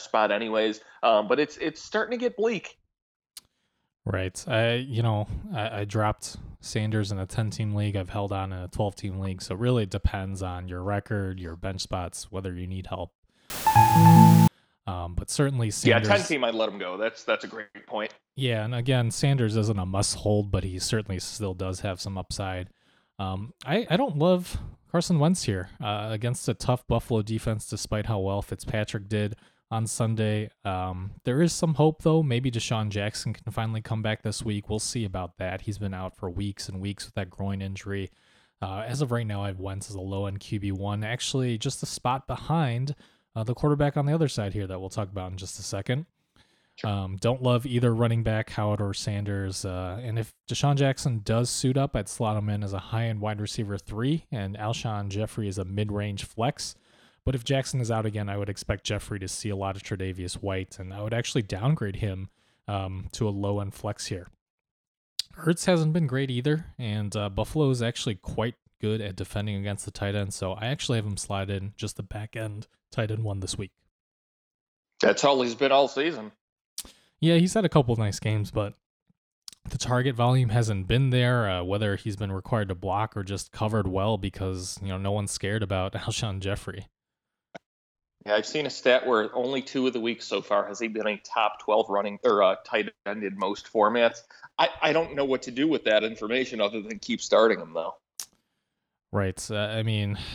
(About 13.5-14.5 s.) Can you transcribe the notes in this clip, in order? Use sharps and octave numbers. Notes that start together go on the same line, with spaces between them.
A5
A2 G#5
E3
A5
A3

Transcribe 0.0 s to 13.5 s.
spot, anyways. Um, but it's it's starting to get bleak. Right. I you know I, I dropped Sanders in a 10 team league. I've held on in a 12 team league. So really it depends on your record, your bench spots, whether you need help.